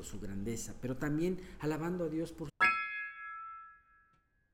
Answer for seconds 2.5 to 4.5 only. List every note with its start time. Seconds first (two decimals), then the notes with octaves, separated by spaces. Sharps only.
2.61 E6 G#6 C7 C#7 D#7